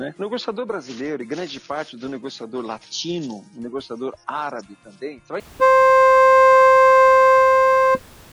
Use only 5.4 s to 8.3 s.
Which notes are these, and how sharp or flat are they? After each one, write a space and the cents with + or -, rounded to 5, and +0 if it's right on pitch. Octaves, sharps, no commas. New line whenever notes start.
C5 +5